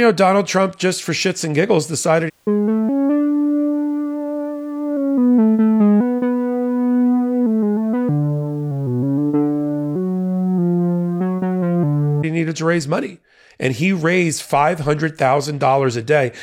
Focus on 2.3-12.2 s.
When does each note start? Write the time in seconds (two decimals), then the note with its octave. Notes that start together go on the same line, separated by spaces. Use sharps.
2.47 G#3
2.68 A3
2.89 C#4
3.09 D4
4.97 C#4
5.17 B3
5.38 A3
5.59 A3
5.80 G#3
6.00 B3
6.22 B3
7.46 A3
7.62 G#3
7.77 A3
7.93 B3
8.09 D3
8.71 C#3
8.87 B2
9.02 C#3
9.17 D3
9.33 D3
9.95 F#3
10.58 F3
11.21 F#3
11.42 F#3
11.62 F3
11.83 D3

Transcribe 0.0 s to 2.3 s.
you know, Donald Trump, just for shits and giggles, decided